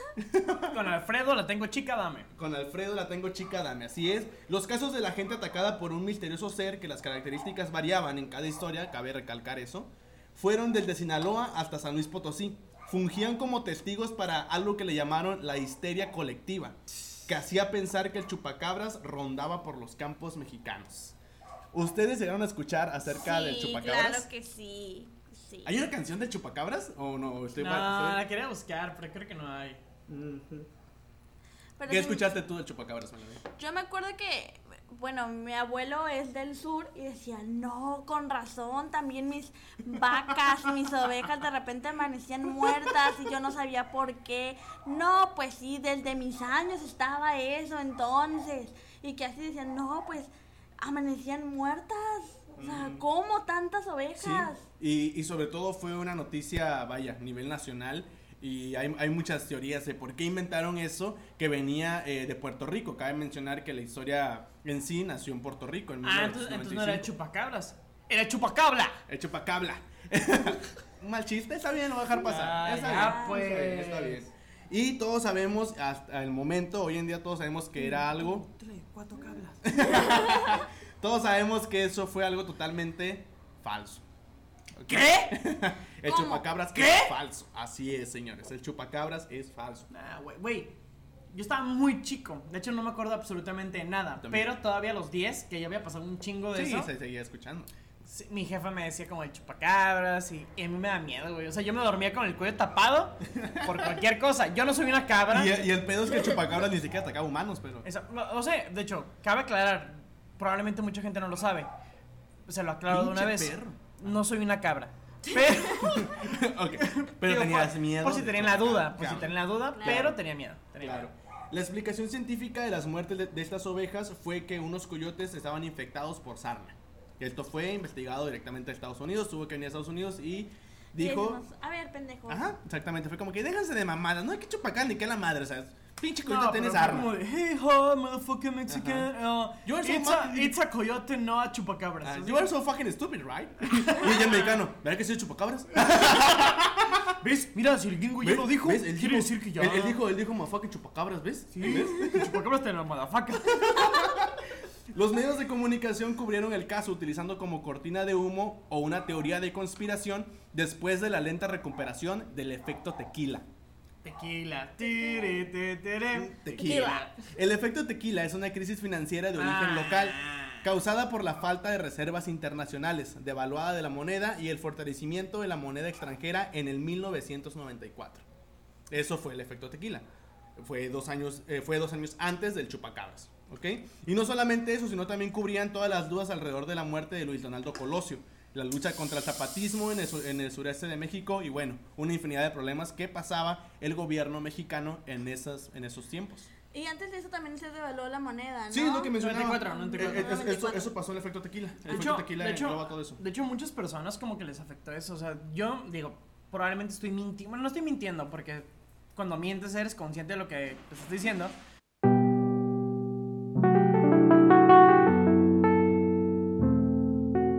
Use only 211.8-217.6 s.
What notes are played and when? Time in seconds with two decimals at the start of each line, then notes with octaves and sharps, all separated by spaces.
212.04 B2 G3 B3 G4
213.55 C3 F#3 A3
213.64 F#4
213.75 G4
213.94 A4
214.04 D4
214.12 E4
214.31 E4
214.50 F#4
214.69 F#4
214.88 G4
215.07 F#2 F#3 B3 A4
215.27 E4
215.64 A4
216.59 E2 B2 A3 C4
217.35 F#4